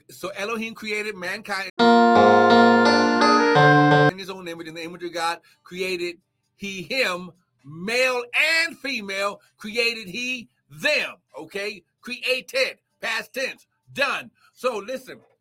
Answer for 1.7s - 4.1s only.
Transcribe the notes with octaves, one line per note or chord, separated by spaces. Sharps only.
A#3 F4
G#2
A#3
D4
D4 G#4
A#4
D3 C5
C5
D3